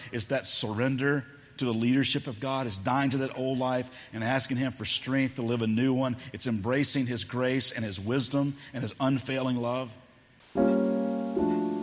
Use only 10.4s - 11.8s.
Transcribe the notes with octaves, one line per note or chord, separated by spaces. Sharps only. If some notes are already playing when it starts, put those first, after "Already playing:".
G3 A#3 C#4 F4
F3 A3 D4 F#4